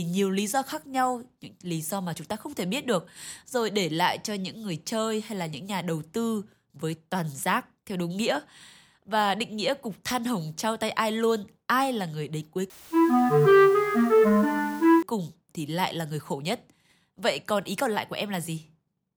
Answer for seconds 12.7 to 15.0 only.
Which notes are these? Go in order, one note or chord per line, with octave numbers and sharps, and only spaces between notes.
E4
B3
D3
G4
G#4
A#3
A4
G#3
D4
E4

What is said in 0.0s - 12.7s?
nhiều lý do khác nhau, những lý do mà chúng ta không thể biết được, rồi để lại cho những người chơi hay là những nhà đầu tư với toàn giác theo đúng nghĩa. Và định nghĩa cục than hồng trao tay ai luôn, ai là người đến cuối